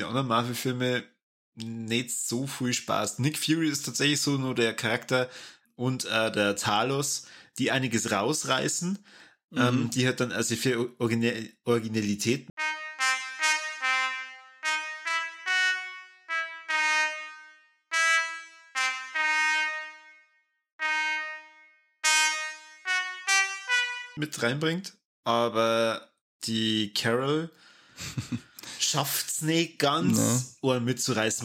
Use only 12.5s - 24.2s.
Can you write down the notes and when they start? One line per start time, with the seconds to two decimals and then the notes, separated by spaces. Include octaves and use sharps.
12.59 D#4
13.00 C4
13.41 D#4
13.82 C4
14.64 D#4
15.06 E4
15.46 F#4
16.29 E4
16.69 D#4
17.92 E4
18.75 C4
19.16 D#4
20.81 D#4
22.04 D#4
22.86 F#4
23.28 G4
23.69 B4